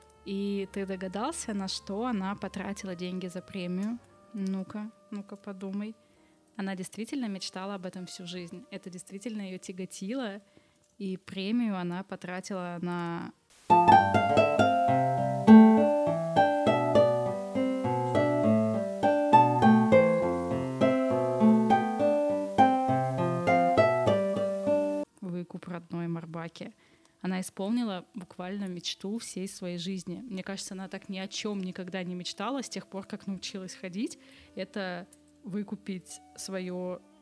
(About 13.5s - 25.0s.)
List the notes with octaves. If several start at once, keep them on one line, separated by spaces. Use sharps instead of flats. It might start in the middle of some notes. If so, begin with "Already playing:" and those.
F3 A5
A5
G5
G2
F5
D3
E5
C4 F5
C3
G3
A3 G5
D4
E3
D4 G5
B2 E5
B3 D5
G3
C4
B2
D4 E5
A2
G3
D4 G5
B2 A5
A3 G5
E3 C5
F2
C3
C4 E5
B2
A3
B3 G5
D4
G3
C4 G5
C3
F3
C4 F5
B2 E5
G3 D5
G3 D5
D4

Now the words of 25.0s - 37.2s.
выкуп родной Марбаки— она исполнила буквально мечту всей своей жизни. Мне кажется, она так ни о чем никогда не мечтала с тех пор, как научилась ходить. Это выкупить свое